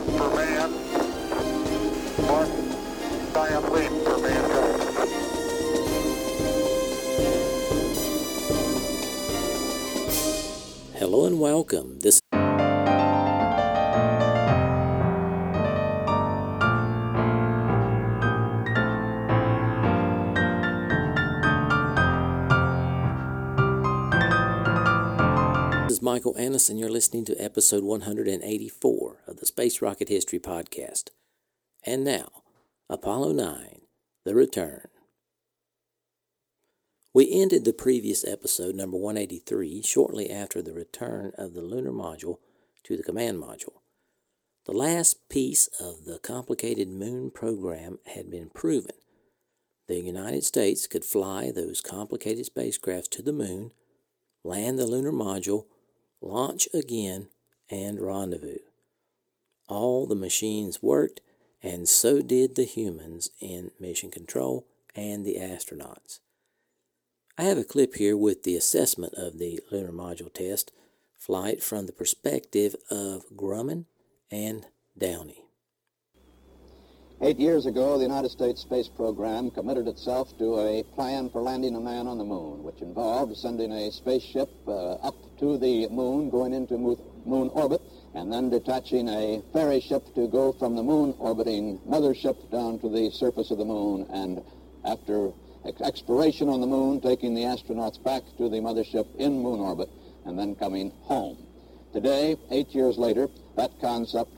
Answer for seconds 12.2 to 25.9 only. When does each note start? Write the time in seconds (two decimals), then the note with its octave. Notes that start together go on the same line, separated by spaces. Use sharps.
12.32 G2 D3 A3 C4 D#5
12.59 D5 F5
12.86 G2 D3 A3 C4 D#5 G5
12.99 F5 A5
13.12 G5 A#5
13.26 F5 A5
13.39 A#1 A#2 A3 F5 A5
13.52 G5
13.58 D5 F5
13.75 D#5 G5
13.93 A#1 A#2 A3 D#5
14.20 D5
14.35 F5
14.47 F1 F2 C3 G3 D#5
15.00 F1 F2 C3 G3
15.54 G1 G2 D3 A3 D#5
15.64 D5
15.76 D#5
16.07 G1 G2 D3 A3 A#5 D6
16.61 A#1 A#2 A3 D6 F6
17.14 A#1 A#2 A3
17.68 A#1 A2 G3 A#3
18.22 A#1 A2 G3 A#3 D#6 G6
18.66 A#6
18.75 A#1 A2 A3 C4 F6 A6
19.29 A#1 A2 A3 C4
19.83 G2 F3 A#3
20.36 G2 F3 A#3 G6 A#6
20.63 F6 A6
20.90 F1 D#2 D3 A3 G6 A#6
21.16 F6 A6
21.43 F1 D#2 D3 A3 D#6 G6
21.70 D6 F6
21.97 F1 F2 C3 D#6 G6
22.50 F1 F2 C3 D6 F6
23.04 C2 C3 G3
23.57 C2 C3 G3 D6 F6
23.84 C6 D#6
24.11 A1 A2 F3 G6
24.21 A6
24.31 D#6 G6
24.65 A1 A2 F3 F6
24.76 D#6
24.86 D6 F6
25.19 F1 F2 D3 F3 A3 D6 F6
25.36 C6 D#6
25.54 D6 F6
25.72 D3 F6 A6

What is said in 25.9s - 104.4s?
is Michael Annis, and you're listening to episode 184 of the Space Rocket History Podcast. And now, Apollo 9 The Return. We ended the previous episode, number 183, shortly after the return of the lunar module to the command module. The last piece of the complicated moon program had been proven. The United States could fly those complicated spacecrafts to the moon land the lunar module, launch again, and rendezvous. All the machines worked, and so did the humans in mission control and the astronauts. I have a clip here with the assessment of the lunar module test flight from the perspective of Grumman and Downey. Eight years ago, the United States space program committed itself to a plan for landing a man on the moon, which involved sending a spaceship uh, up to the moon, going into moon orbit, and then detaching a ferry ship to go from the moon orbiting mothership down to the surface of the moon, and after exploration on the moon, taking the astronauts back to the mothership in moon orbit, and then coming home. Today, eight years later, that concept